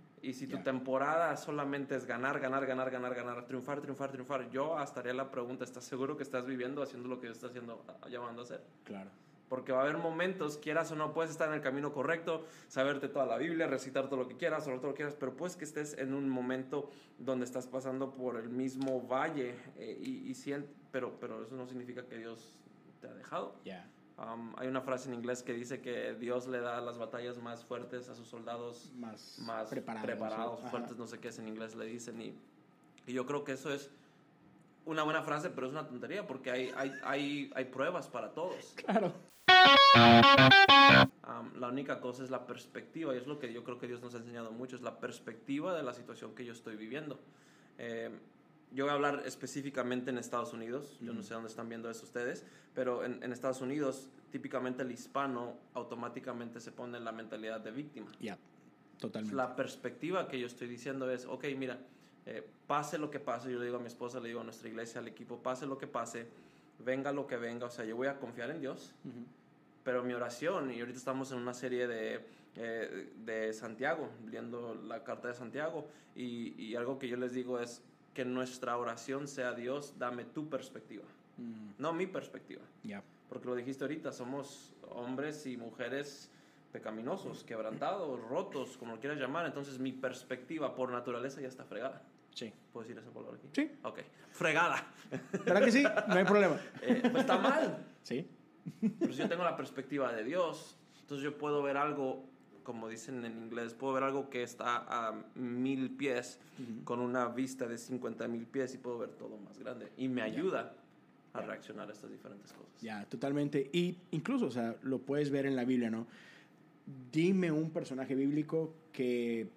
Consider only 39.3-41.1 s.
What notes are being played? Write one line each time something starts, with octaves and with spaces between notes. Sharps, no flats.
F#4
C#4
C#5
A#2
C#4
C3
G4
C#4
C2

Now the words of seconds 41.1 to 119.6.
Um, la única cosa es la perspectiva y es lo que yo creo que Dios nos ha enseñado mucho, es la perspectiva de la situación que yo estoy viviendo. Eh, yo voy a hablar específicamente en Estados Unidos, yo no sé dónde están viendo eso ustedes, pero en, en, Estados Unidos típicamente el hispano automáticamente se pone en la mentalidad de víctima. Ya, totalmente. La perspectiva que yo estoy diciendo es, ok, mira, eh, pase lo que pase, yo le digo a mi esposa, le digo a nuestra iglesia, al equipo, pase lo que pase, venga lo que venga, o sea, yo voy a confiar en Dios. Pero mi oración, y ahorita estamos en una serie de, eh, de Santiago, leyendo la carta de Santiago, y, y algo que yo les digo es, que nuestra oración sea Dios, dame tu perspectiva, mm. no mi perspectiva. Ya. Porque lo dijiste ahorita, somos hombres y mujeres pecaminosos, quebrantados, rotos, como lo quieras llamar. Entonces mi perspectiva por naturaleza ya está fregada. Sí. ¿Puedo decir esa palabra aquí? Sí. Ok. Fregada. ¿Verdad que sí? No hay problema. Eh, pues está mal. Sí. Pero si yo tengo la perspectiva de Dios, entonces yo puedo ver algo, como dicen en inglés, puedo ver algo que está a mil pies con una vista de 50 mil pies y puedo ver todo más grande. Y me ayuda a reaccionar a estas diferentes cosas. Ya, totalmente. Y incluso, o sea, lo puedes ver en la Biblia, ¿no? Dime un personaje bíblico que,